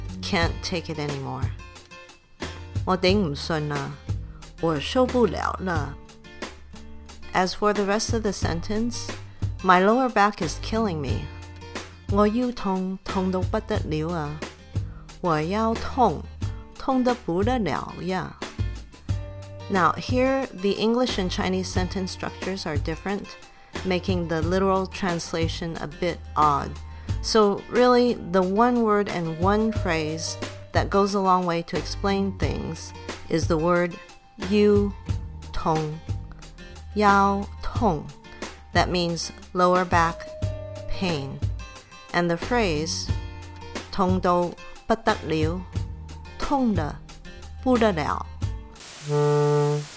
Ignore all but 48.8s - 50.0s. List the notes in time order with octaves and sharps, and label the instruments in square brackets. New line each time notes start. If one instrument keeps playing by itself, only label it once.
[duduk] D3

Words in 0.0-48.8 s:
can't take it anymore. 我顶唔顺啦，我受不了了。As for the rest of the sentence, my lower back is killing me. 我腰痛痛到不得了啊！我腰痛痛得不得了呀。Now, here the English and Chinese sentence structures are different, making the literal translation a bit odd. So, really, the one word and one phrase that goes a long way to explain things is the word yu tong yao tong. That means lower back pain. And the phrase tong do liu, tong de liao.